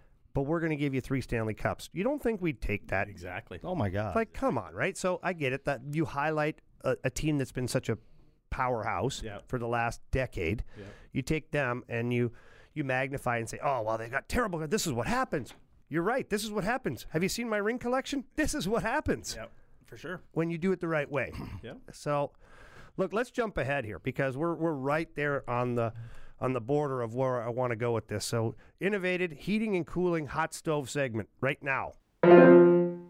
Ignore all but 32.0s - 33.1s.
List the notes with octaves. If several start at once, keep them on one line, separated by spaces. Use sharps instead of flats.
F3
F4
C4
F3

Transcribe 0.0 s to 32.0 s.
but we're going to give you three Stanley Cups. You don't think we'd take that? Exactly. Oh my God! Like, come on, right? So I get it that you highlight a, a team that's been such a powerhouse Yeah. for the last decade. You take them and you you magnify and say, oh, well, they got terrible. This is what happens. You're right. This is what happens. Have you seen my ring collection? This is what happens Yep, for sure. when you do it the right way. Yeah. So, look, let's jump ahead here because we're we're right there on the on the border of where I want to go with this. So, innovated heating and cooling hot stove segment right now.